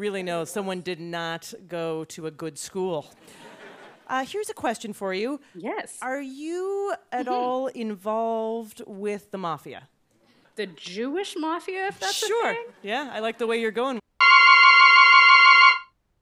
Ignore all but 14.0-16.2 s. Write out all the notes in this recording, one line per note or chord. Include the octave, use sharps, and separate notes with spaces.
C6 C#6 F6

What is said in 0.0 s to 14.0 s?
really know someone did not go to a good school. Uh, here's a question for you. Yes. Are you at all involved with the mafia? The Jewish mafia, if that's sure. Yeah, I like the way you're going